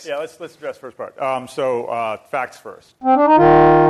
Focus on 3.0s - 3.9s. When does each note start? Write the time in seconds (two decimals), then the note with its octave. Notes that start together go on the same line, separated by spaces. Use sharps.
3.04 C4
3.15 D4
3.25 D#4
3.37 D#3 F4